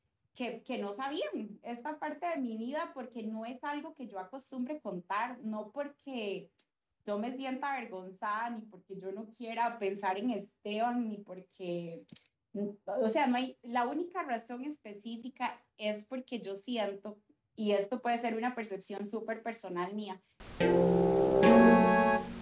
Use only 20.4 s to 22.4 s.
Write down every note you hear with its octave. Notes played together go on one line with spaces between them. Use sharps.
C2 F3
F#3 A3 A#3 C#5 G#5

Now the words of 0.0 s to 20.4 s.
Que, que, no sabían esta parte de mi vida porque no es algo que yo acostumbre contar, no porque yo me sienta avergonzada, ni porque yo no quiera pensar en Esteban, ni porque, o sea, la única razón específica es porque yo siento, y esto puede ser una percepción súper personal mía,